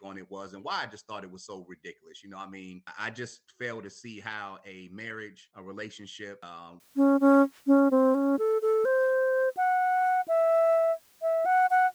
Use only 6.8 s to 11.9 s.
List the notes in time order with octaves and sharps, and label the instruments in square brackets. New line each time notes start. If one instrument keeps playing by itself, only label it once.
[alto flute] C#4
C#4
C#4
C4
C#4
A4
A4
C5
F#5
E5
E5
F#5
F#5